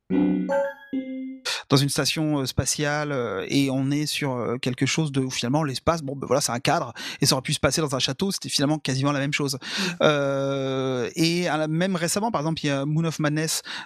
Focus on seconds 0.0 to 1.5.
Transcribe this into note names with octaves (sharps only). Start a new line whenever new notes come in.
F3 F#3 B3 C4 D4
C#5 G#5 A5 F6 G6
G#6
C4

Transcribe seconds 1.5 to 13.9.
dans une station euh, spatiale et on est sur quelque chose de finalement l'espace. Bon, ben voilà, c'est un cadre et ça aurait pu se passer dans un château. C'était finalement quasiment la même chose. Et même récemment, par exemple, il y a Moon of Madness